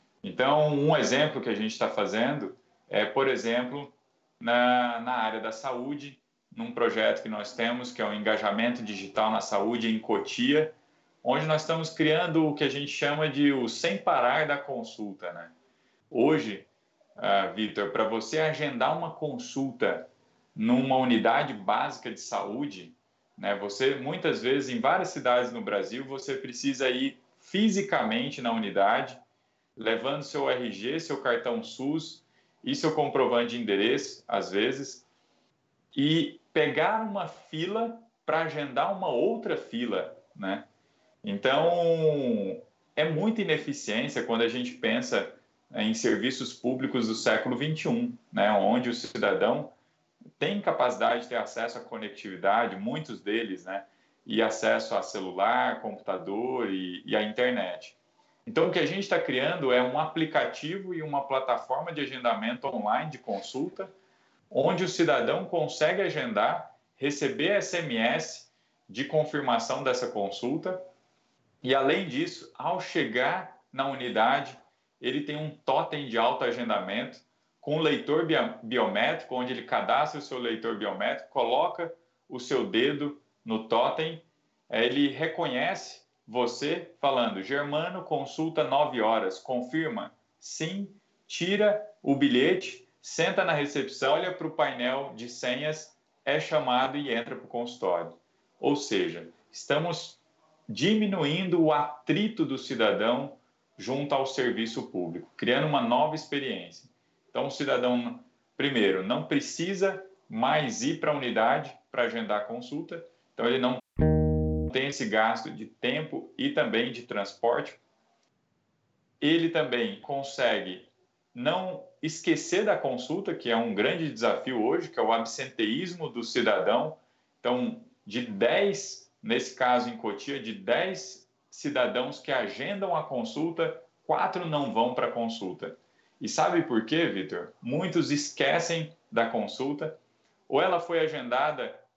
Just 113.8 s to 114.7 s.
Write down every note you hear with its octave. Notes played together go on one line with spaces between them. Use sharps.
D#2 D#3